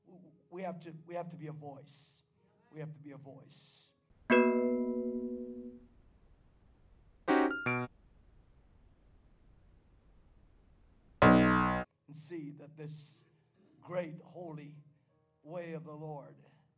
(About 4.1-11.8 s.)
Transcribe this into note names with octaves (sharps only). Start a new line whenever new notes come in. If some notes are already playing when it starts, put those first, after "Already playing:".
A#3 B3 F#4 B4 C7
C#4 D#4 F#4 G4 C5
F6
B2 D7
B1